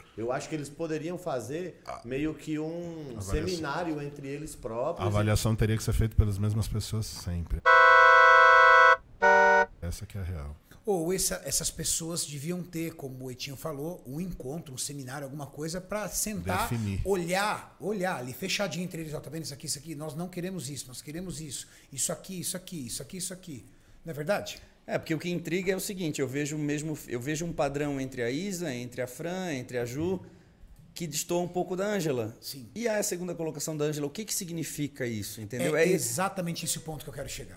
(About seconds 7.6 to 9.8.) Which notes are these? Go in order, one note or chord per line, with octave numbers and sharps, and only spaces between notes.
B4 C5 E5 C#6
G3 A#4 F#5